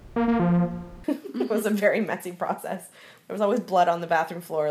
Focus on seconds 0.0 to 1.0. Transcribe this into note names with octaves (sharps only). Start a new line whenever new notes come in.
A#3
A#3
F3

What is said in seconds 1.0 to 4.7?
it was a very messy process. There was always blood on the bathroom floor.